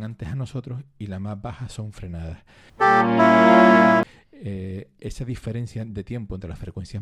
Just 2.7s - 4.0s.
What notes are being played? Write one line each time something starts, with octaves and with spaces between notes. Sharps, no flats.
A#2 G3 A#3 C#4 F4 G4 A4
E4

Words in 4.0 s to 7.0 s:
Eh, esa diferencia de tiempo entre las frecuencias